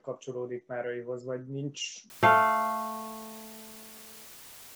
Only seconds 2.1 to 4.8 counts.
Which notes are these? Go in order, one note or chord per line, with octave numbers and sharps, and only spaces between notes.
A3 F5